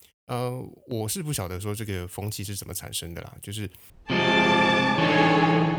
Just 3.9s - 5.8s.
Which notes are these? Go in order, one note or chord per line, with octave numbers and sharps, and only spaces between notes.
C3 F3 G#3 G#4 A5 D6
E3 D4 D#4 G#4 A4 C#5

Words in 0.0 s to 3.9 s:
呃，我是不晓得说这个风气是怎么产生的啦，就是